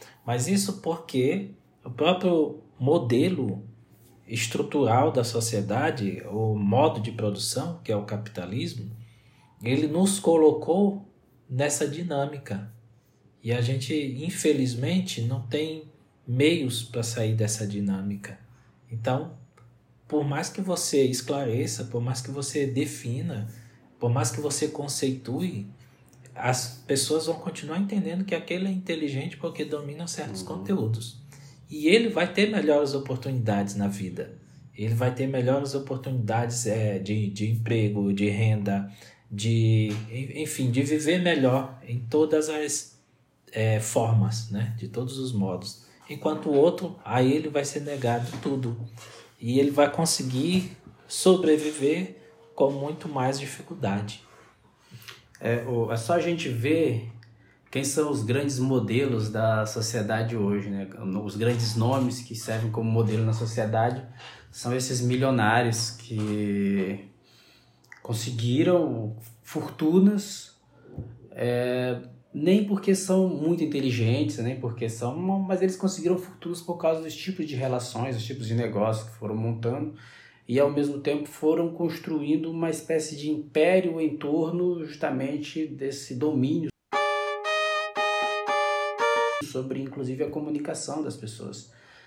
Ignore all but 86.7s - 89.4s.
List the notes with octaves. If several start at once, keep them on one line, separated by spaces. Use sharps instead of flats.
G#4 D5
D#5
G#4 D#5
G#4
G#4 D5
A#4 D5
A#4